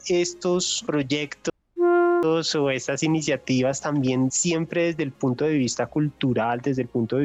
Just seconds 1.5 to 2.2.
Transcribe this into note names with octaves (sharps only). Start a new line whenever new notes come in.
F4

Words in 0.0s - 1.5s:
estos proyectos